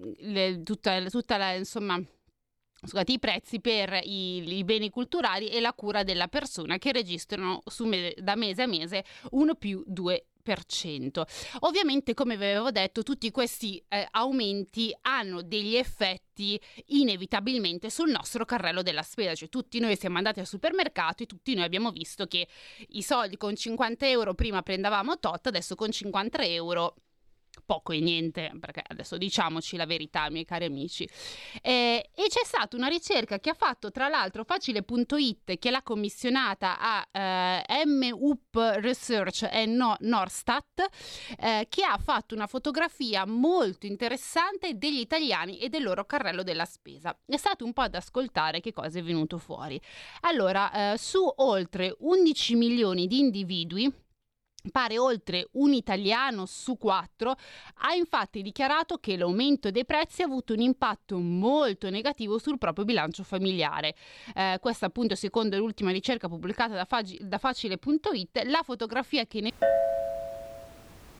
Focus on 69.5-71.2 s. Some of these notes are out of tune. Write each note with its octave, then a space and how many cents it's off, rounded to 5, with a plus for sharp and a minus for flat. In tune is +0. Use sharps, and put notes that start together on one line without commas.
C#5 +0 E5 +25